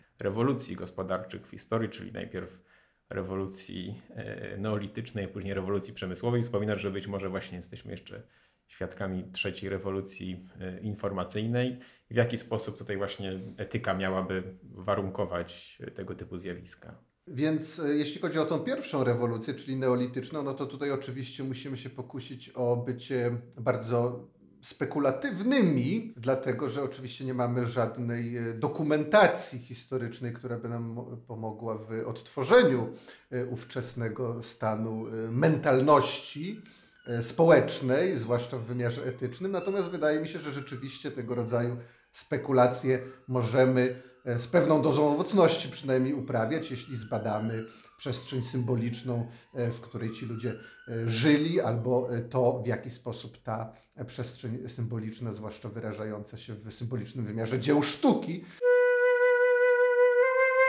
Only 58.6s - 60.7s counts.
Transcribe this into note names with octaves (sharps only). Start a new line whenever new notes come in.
B4
C5